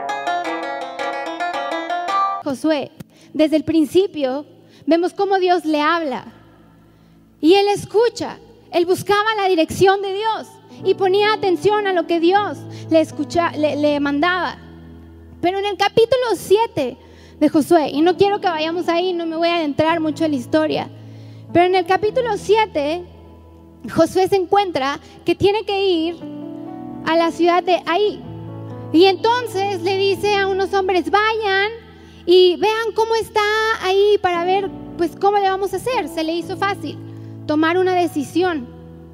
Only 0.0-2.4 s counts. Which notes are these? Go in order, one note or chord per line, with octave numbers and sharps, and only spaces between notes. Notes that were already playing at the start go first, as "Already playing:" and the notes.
Already playing: C#3 G3 A#3
G#4
F4
C3 E3 A#3 E4
C#4
C4
C3 E3 A#3 C#4
C#4
E4
F4
C3 G3 A#3 C#4
E4
F4
C3 G3 A#3 G4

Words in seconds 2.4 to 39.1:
Josué, desde el principio, vemos cómo Dios le habla. Y él escucha, él buscaba la dirección de Dios y ponía atención a lo que Dios le, escucha, le, mandaba. Pero en el capítulo 7 de Josué, y no quiero que vayamos ahí, no me voy a adentrar mucho en la historia, pero en el capítulo 7, Josué se encuentra que tiene que ir a la ciudad de ahí. Y entonces le dice a unos hombres, vayan y vean cómo está ahí para ver, pues, cómo le vamos a hacer. Se le hizo fácil tomar una decisión